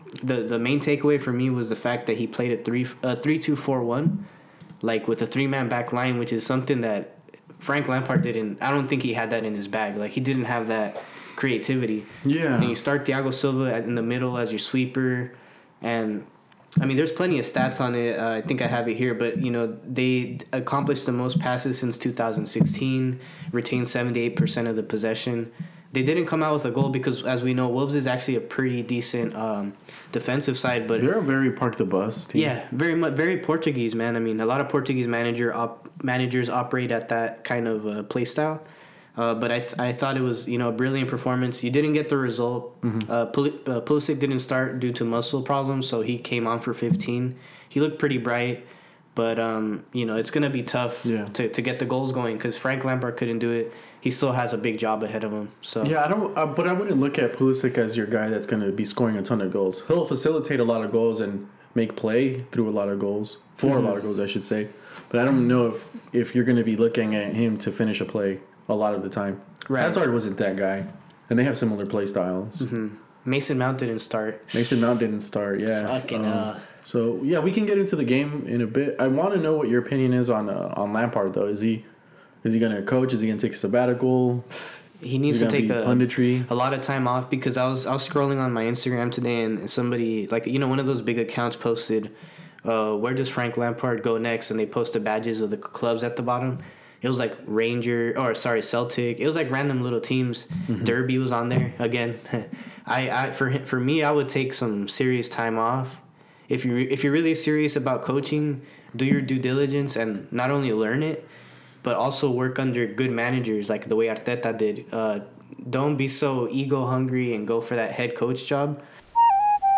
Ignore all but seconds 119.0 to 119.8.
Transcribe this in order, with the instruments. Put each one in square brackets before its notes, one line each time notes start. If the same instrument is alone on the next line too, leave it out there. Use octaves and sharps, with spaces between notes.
[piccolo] A#5
G5
G#5
G5